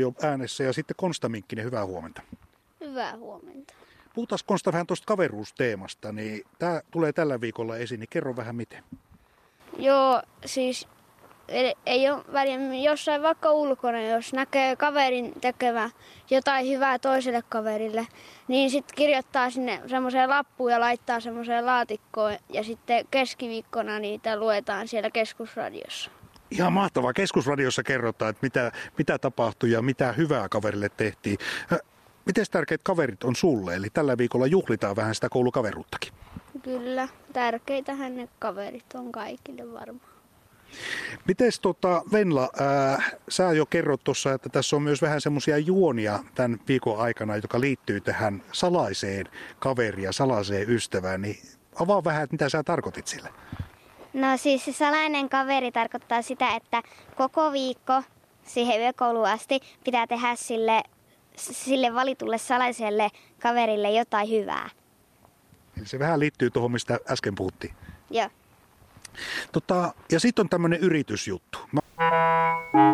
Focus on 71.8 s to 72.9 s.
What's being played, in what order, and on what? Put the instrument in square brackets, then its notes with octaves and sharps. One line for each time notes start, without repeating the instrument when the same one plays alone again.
[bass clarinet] E3
[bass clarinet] E3 [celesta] E5
[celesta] C#7
[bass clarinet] C#3 [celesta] D#4 G#5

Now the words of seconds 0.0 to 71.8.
jo äänessä, ja sitten Konsta Minkkinen, hyvää huomenta. Hyvää huomenta. Puhutaan Konsta vähän tuosta kaveruusteemasta, niin tämä tulee tällä viikolla esiin, niin kerro vähän miten. Joo, siis ei, ole väliä jossain vaikka ulkona, jos näkee kaverin tekevä jotain hyvää toiselle kaverille, niin sitten kirjoittaa sinne semmoiseen lappuun ja laittaa semmoiseen laatikkoon ja sitten keskiviikkona niitä luetaan siellä keskusradiossa. Ihan mahtavaa. Keskusradiossa kerrotaan, että mitä, mitä tapahtui ja mitä hyvää kaverille tehtiin. Miten tärkeät kaverit on sulle? Eli tällä viikolla juhlitaan vähän sitä koulukaveruuttakin. Kyllä, tärkeitähän ne kaverit on kaikille varmaan. Miten tota, Venla, ää, sä jo kerrot tuossa, että tässä on myös vähän semmoisia juonia tämän viikon aikana, joka liittyy tähän salaiseen kaveriin ja salaiseen ystävään, niin avaa vähän, että mitä sä tarkoitit sille. No siis se salainen kaveri tarkoittaa sitä, että koko viikko siihen yökouluun asti pitää tehdä sille, sille valitulle salaiselle kaverille jotain hyvää. Eli se vähän liittyy tuohon, mistä äsken puhuttiin. Joo. Tota, ja sitten on tämmöinen yritysjuttu. Mä